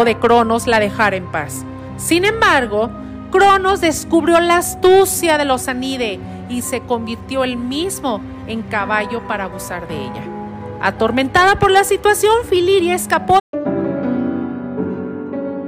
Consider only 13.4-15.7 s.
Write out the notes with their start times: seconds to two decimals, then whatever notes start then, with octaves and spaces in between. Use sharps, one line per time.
13.53 D4
13.65 F#2 C#3 E3 G3 E4
13.84 C#4
14.03 B3
14.77 G2 F#3 A3
15.33 C#4